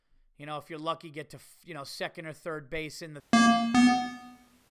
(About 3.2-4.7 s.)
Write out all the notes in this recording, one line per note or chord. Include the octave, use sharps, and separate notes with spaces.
A#3
B3